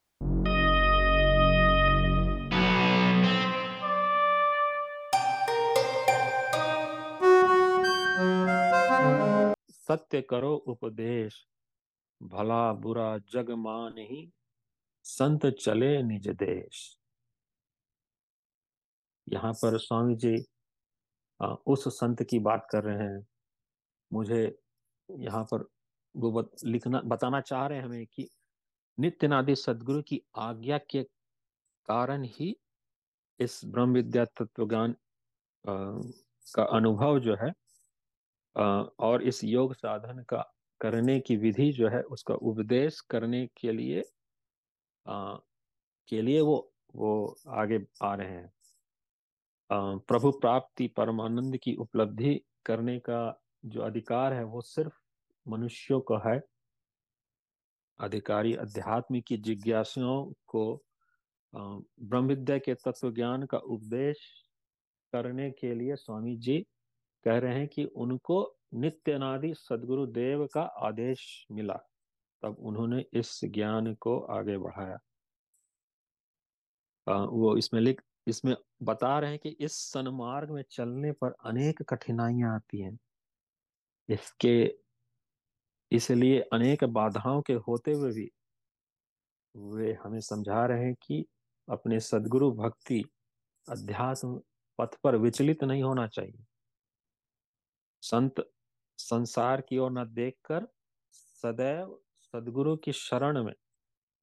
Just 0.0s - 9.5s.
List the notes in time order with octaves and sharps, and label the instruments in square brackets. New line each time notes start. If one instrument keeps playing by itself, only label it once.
[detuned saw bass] F#1
[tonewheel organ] D#5
[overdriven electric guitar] B1 B3
C4
[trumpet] D5
[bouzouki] G5
A#4
C5
G5
D#4
[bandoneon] F#4
F#4
G6
F#3
F5
C5
C4
D3
G#3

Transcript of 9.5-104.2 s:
सत्य करो उपदेश, भला बुरा जग मान ही संत चले निज देश। यहाँ पर स्वामी जी उस संत की बात कर रहे हैं। मुझे यहाँ पर वो बत, लिखना बताना चाह रहे हैं हमें कि नित्यनादि सदगुरु की आज्ञा के कारण ही इस ब्रह्म विद्या तत्व ज्ञान का अनुभव जो है आ, और इस योग साधन का करने की विधि जो है उसका उपदेश करने के लिए के लिए वो वो आगे आ रहे हैं। प्रभु प्राप्ति परमानंद की उपलब्धि करने का जो अधिकार है वो सिर्फ़ मनुष्यों को है। अधिकारी अध्यात्म की को ब्रह्म विद्या के तत्व ज्ञान का उपदेश करने के लिए स्वामी जी कह रहे हैं कि उनको नित्यनादि सदगुरु देव का आदेश मिला। तब उन्होंने इस ज्ञान को आगे बढ़ाया। वो इसमें लिख, इसमें बता रहे हैं कि इस सन्मार्ग में चलने पर अनेक कठिनाइयाँ आती हैं। इसके, इसलिए अनेक बाधाओं के होते हुए भी वे हमें समझा रहे हैं कि अपने सदगुरु भक्ति अध्यात्म पथ पर विचलित नहीं होना चाहिए। संत संसार की ओर न देखकर सदैव सदगुरु की शरण में